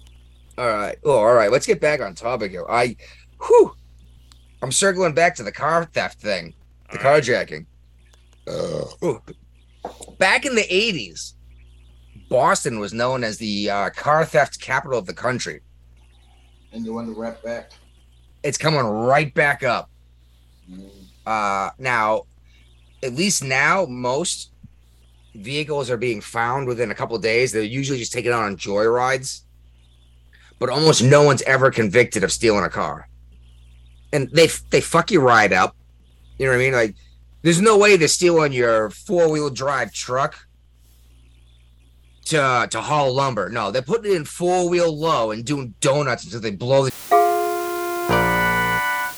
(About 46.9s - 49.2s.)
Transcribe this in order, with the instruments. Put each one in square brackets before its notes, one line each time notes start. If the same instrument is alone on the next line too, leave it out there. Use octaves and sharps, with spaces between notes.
[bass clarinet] F4 [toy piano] G#4 F5
[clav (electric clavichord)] A#1 A#4 D5 [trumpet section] D4 F#5 B5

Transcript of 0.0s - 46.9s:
all right. Oh all right. Let's get back on topic here. I whew i'm circling back to the car theft thing the right. carjacking Ooh. back in the 80s boston was known as the uh, car theft capital of the country And you want to wrap back. it's coming right back up. Mm. Uh, now, at least now, most vehicles are being found within a couple of days. They're usually just taken out on joyrides, but almost no one's ever convicted of stealing a car. And they they fuck your ride up. You know what I mean? Like, there's no way they're stealing your four wheel drive truck to to haul lumber. No, they're putting it in four wheel low and doing donuts until they blow the